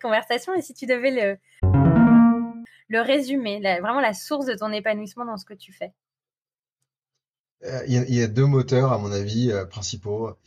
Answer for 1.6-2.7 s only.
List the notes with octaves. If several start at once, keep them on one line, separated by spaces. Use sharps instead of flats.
F#2
C#3
E3
A#3
A#3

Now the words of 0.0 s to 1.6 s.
conversation. Et si tu devais le,